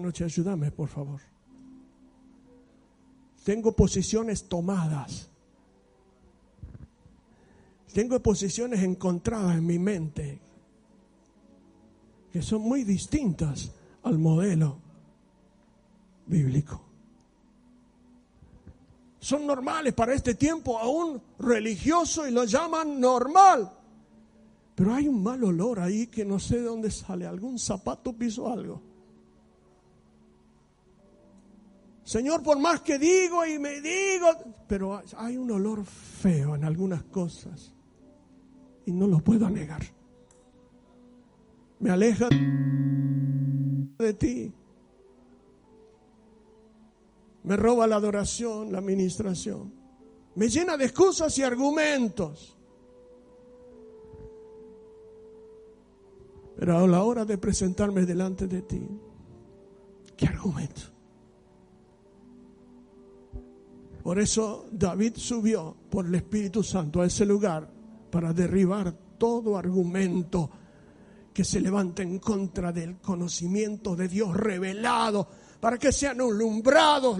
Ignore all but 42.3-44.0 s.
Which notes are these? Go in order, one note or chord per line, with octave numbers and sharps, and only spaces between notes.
C#3 C4 C#4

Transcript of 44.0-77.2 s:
de ti. Me roba la adoración, la administración. Me llena de excusas y argumentos. Pero a la hora de presentarme delante de ti, ¿qué argumento? Por eso David subió por el Espíritu Santo a ese lugar para derribar todo argumento que se levanta en contra del conocimiento de Dios revelado, para que sean alumbrados